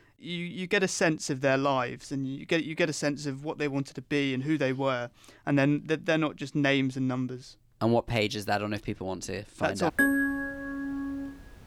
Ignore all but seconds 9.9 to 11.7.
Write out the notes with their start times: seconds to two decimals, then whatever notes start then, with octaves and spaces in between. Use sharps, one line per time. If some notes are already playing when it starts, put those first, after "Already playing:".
9.99 C#4 G#6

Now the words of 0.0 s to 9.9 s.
You you get a sense of their lives, and you get you get a sense of what they wanted to be and who they were, and then they're not just names and numbers. And what page is that on if people want to find That's out?